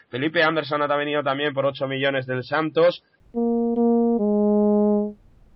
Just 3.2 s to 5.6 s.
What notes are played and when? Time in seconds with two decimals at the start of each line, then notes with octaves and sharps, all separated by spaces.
3.35 A#3
3.76 A#3
4.19 G#3